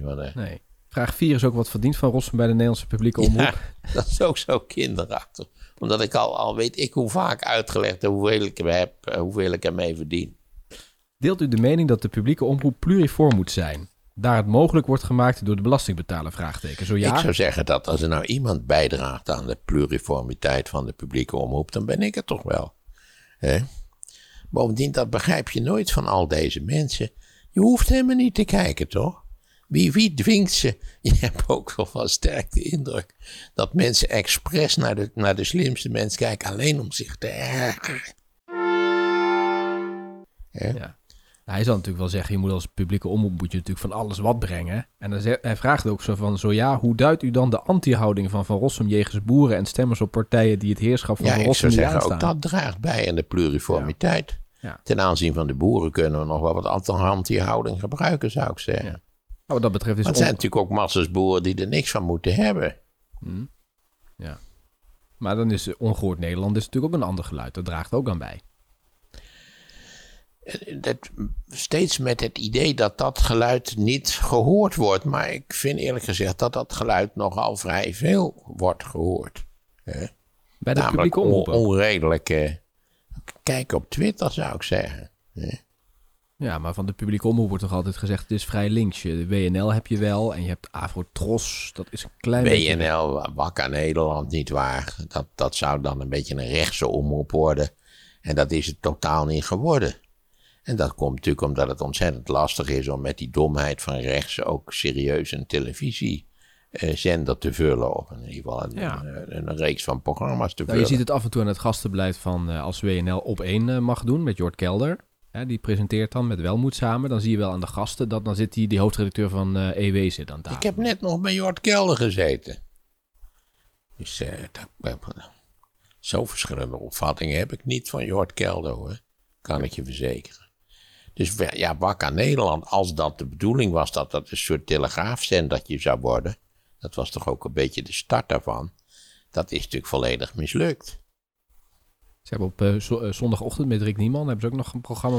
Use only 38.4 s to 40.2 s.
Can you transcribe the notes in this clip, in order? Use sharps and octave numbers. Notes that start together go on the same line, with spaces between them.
G3 F4 A4